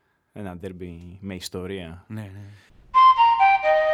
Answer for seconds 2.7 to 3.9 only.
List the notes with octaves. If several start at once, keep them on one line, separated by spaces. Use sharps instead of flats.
C6
A#5
G5
D#5